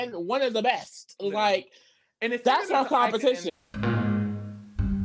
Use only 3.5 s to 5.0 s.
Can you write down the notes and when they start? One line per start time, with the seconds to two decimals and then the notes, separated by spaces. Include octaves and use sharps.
3.74 G#2
3.83 A#2
3.93 G#2
4.79 G2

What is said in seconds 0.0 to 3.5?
and one of the best. Literally. Like, and it's that's our competition.